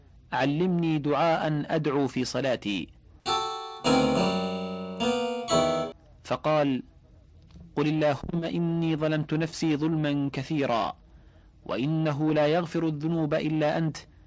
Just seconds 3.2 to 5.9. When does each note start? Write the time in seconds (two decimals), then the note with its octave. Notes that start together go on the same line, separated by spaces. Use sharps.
3.26 F#4 G4 A4
3.85 D2 D#3 B3 C4 A#4 G#5
4.16 F#2 F#3 G3
5.00 A#3 B3
5.48 E2 D#3 E4 B5 C#6